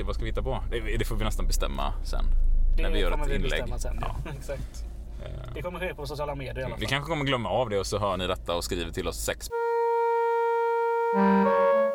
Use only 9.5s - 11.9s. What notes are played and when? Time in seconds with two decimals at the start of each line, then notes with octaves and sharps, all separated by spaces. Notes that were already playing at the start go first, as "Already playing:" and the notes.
9.51 A#4
11.15 G3
11.45 C#5
11.73 A3